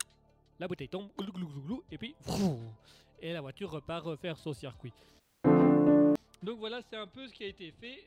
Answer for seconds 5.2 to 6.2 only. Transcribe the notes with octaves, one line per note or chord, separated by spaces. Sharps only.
D3 F3 A3 C4
C4
D4
D4